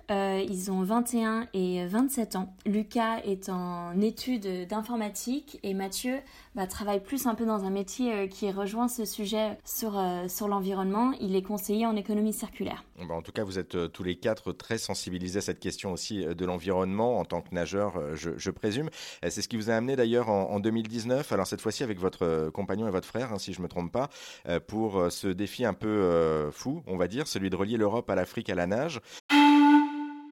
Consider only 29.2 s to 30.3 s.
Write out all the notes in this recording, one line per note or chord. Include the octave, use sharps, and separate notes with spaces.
D4